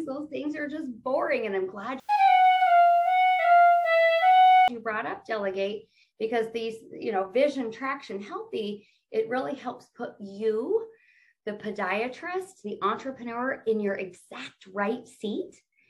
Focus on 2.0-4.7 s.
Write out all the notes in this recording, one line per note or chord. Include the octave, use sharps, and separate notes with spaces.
G#5
G5
F#5
F#5
F5
F#5
E5
F5
E5
F#5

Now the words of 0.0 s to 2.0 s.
those things are just boring. And I'm glad